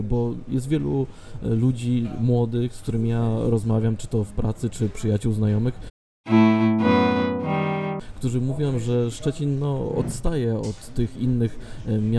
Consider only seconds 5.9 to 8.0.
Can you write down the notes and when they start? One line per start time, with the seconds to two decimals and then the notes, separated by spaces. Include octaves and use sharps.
6.28 A2 A3 E4
6.80 F#2 B3 B4
7.42 D#3 G3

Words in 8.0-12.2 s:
którzy mówią, że Szczecin no, odstaje od tych innych e,